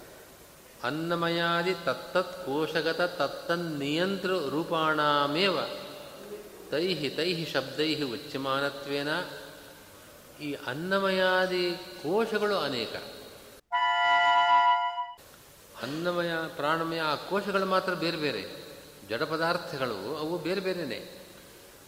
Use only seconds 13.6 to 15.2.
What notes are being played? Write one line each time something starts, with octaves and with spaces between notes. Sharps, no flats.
F5 A5 B5